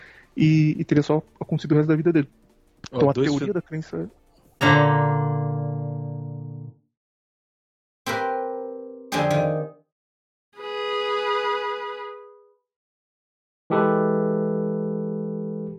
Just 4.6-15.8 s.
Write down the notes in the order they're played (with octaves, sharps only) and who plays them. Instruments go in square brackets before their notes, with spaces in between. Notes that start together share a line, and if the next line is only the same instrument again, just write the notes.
[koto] A#2 D3 A#3 A#5
[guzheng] C4 G4 A#4 B4
F2 D3 C4 G4 G#4
D#3
[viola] G#4 B4
[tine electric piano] E3 G#3 G4 A4 B4